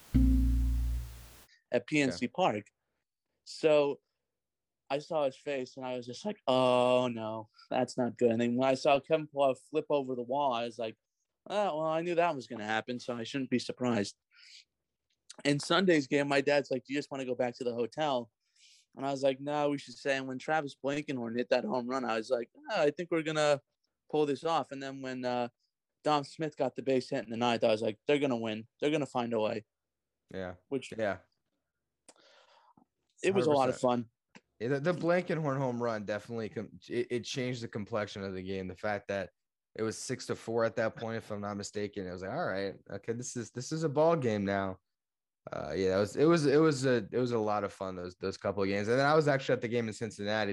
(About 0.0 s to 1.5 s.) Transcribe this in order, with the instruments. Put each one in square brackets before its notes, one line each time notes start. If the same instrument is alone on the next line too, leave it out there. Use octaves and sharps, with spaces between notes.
[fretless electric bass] A#1 C4